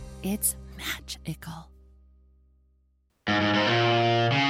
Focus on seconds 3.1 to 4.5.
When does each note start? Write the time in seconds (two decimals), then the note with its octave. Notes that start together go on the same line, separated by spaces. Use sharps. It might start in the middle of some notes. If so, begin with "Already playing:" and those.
3.28 G#2
3.41 G#2
3.54 G#2
3.67 A#2
4.32 C#3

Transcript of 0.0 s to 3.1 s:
It's magical.